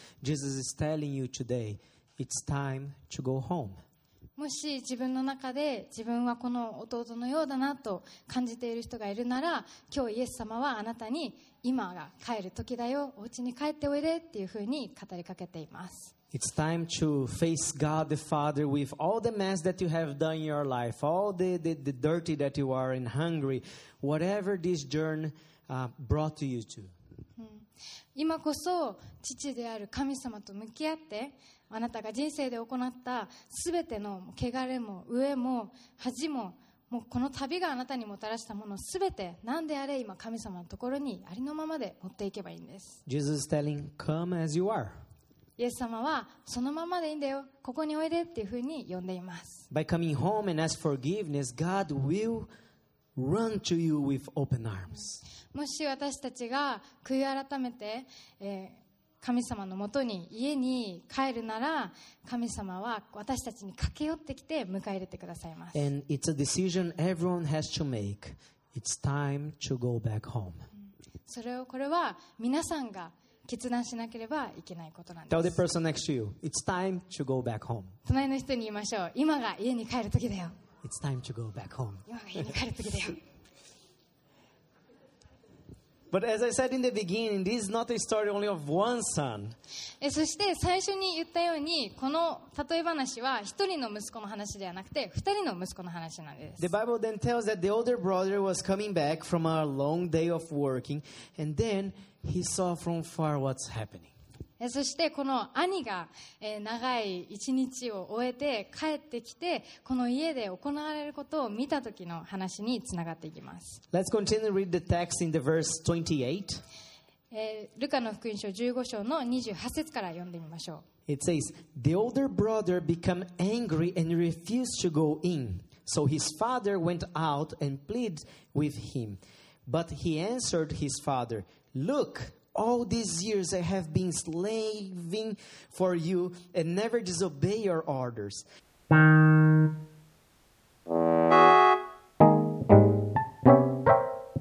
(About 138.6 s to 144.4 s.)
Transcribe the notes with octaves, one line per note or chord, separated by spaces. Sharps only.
D#3
E2
F#4 G#4 E5
D#3 G#3 A#3 G#4
G#2 G3 G#3 A#3
A5
C3 B3 C#4 G4 C#5 E5
A#4 C5 C#5 E5 G5